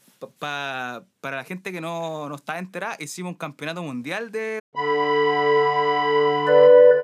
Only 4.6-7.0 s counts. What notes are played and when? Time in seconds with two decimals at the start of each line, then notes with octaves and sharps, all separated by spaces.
4.75 D3 B5
6.47 B4 D5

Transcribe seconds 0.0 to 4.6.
Pa- pa- para la gente que no, no está enterada, hicimos un campeonato mundial de